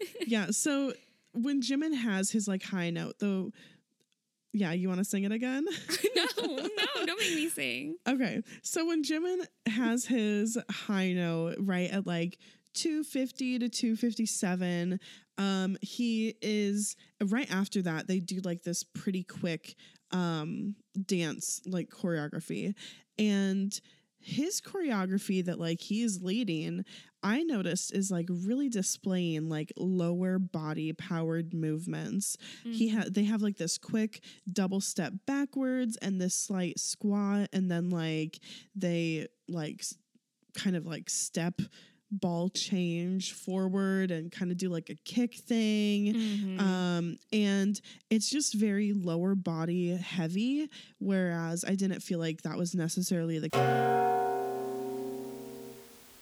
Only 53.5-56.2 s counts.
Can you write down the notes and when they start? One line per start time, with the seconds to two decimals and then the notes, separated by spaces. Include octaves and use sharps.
53.53 C3 A#3 C#4 F#5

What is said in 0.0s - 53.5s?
yeah. So when Jimin has his like high note, though, yeah, you want to sing it again? no, no, don't make me sing. okay. So when Jimin has his high note right at like 250 to 257, um, he is right after that, they do like this pretty quick um dance like choreography. And his choreography that like he's leading i noticed is like really displaying like lower body powered movements. He mm-hmm. had they have like this quick double step backwards and this slight squat and then like they like kind of like step ball change forward and kind of do like a kick thing. Um and it's just very lower body heavy whereas i didn't feel like that was necessarily the